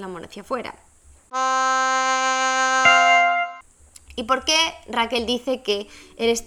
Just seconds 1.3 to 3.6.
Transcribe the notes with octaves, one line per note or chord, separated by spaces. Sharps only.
C4
F5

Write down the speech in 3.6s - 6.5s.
¿Y por qué Raquel dice que eres